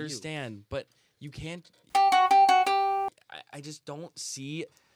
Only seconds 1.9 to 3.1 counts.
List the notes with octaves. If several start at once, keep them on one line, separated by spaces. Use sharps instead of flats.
G4
F#4
G4
F#4
G4